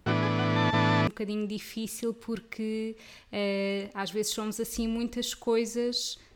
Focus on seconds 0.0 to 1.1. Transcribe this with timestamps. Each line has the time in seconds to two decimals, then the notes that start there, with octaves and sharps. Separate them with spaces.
0.06 A2 E3 B3 D4 F#4
0.23 G#4
0.39 F#5
0.56 A5
0.73 A2 E3 B3 D4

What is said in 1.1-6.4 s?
bocadinho difícil porque uh, às vezes somos assim muitas coisas